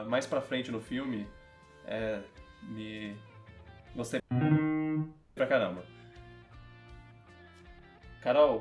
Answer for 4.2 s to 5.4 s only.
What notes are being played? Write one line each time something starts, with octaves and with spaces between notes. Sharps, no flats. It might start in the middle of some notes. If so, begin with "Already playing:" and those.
B2
D#3
D#3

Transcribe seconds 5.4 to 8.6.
pra caramba. Carol,